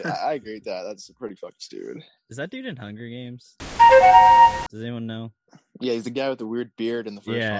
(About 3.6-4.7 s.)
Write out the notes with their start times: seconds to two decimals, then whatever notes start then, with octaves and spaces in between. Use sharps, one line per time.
3.80 A#5
3.91 C5
4.02 F#5
4.13 A#5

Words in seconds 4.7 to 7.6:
Does anyone know? Yeah, he's the guy with the weird beard in the first yeah.